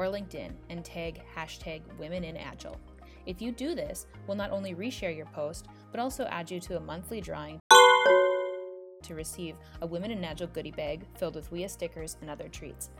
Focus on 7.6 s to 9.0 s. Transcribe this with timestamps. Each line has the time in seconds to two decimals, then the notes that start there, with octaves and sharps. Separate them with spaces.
7.71 G4 B4 A5 C6 C#6
8.06 F#4 C#5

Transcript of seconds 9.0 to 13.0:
to receive a Women in Agile goodie bag filled with WIA stickers and other treats.